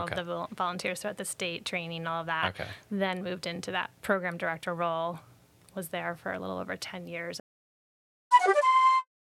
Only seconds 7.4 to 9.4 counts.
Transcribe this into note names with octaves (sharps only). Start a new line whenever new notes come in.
B5
F#5
G4
D5
C6